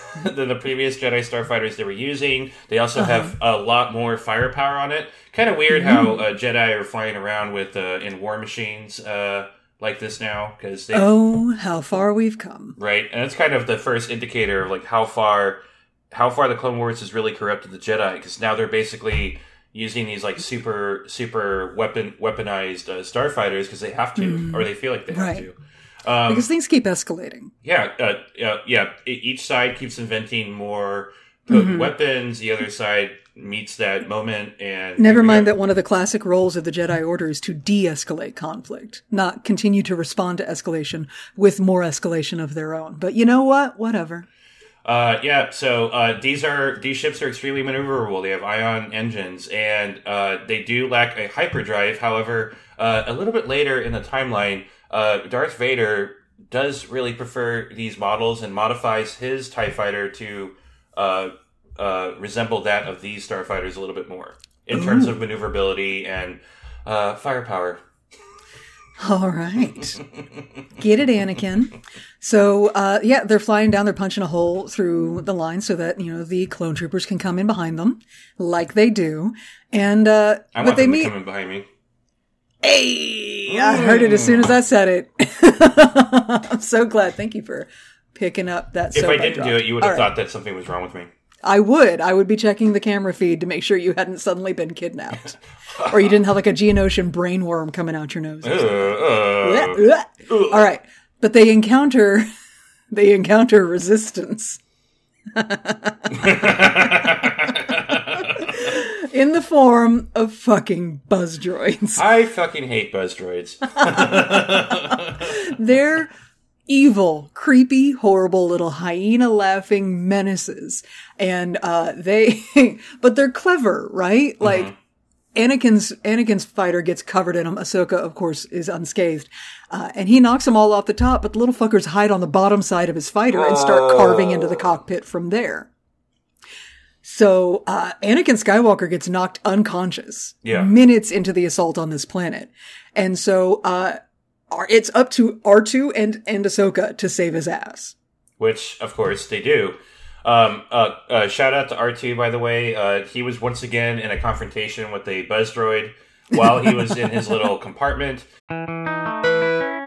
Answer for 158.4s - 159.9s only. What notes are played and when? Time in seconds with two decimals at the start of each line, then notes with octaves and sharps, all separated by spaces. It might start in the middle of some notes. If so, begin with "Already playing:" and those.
158.50 E3
158.68 E3
158.86 D#4
159.06 A3
159.24 E3 B4
159.42 E4
159.61 C#4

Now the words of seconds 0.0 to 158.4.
than the previous Jedi starfighters they were using. They also Uh-huh. have a lot more firepower on it. Kind of weird how uh, Jedi are flying around with uh, in war machines uh, like this now because they Oh, how far we've come. right, and it's kind of the first indicator of like how far how far the Clone Wars has really corrupted the Jedi because now they're basically using these like super super weapon weaponized uh, starfighters because they have to or they feel like they have Right. to. Um, Because things keep escalating. yeah, uh, uh, yeah. Each side keeps inventing more potent Mm-hmm. weapons. The other side meets that moment, and Never mind that one of the classic roles of the Jedi Order is to de-escalate conflict, not continue to respond to escalation with more escalation of their own. But you know what? Whatever. Uh, yeah. So uh, these are these ships are extremely maneuverable. They have ion engines, and uh, they do lack a hyperdrive. However, uh, a little bit later in the timeline, uh, Darth Vader does really prefer these models and modifies his Tie Fighter to uh, uh, resemble that of these starfighters a little bit more in terms of maneuverability and uh, firepower. All right. Get it, Anakin. So, uh, yeah, they're flying down. They're punching a hole through the line so that, you know, the clone troopers can come in behind them like they do. And, uh, I but want they them meet. to come in behind me. Hey, I heard it as soon as I said it. I'm so glad. Thank you for picking up that. If I didn't dropped. do it, you would have All right. thought that something was wrong with me. I would. I would be checking the camera feed to make sure you hadn't suddenly been kidnapped, or you didn't have like a Geonosian brainworm coming out your nose. Uh, uh. All right, but they encounter they encounter resistance in the form of fucking buzz droids. I fucking hate buzz droids. They're evil, creepy, horrible little hyena laughing menaces. And uh they but they're clever, right? Like Anakin's Anakin's fighter gets covered in them. Ahsoka, of course, is unscathed, uh, and he knocks them all off the top. But the little fuckers hide on the bottom side of his fighter and start carving into the cockpit from there. So uh, Anakin Skywalker gets knocked unconscious Yeah. minutes into the assault on this planet, and so uh, it's up to R two and and Ahsoka to save his ass. which of course they do. Um, uh, uh, shout out to R2, by the way. Uh, he was once again in a confrontation with a buzz droid while he was in his little compartment,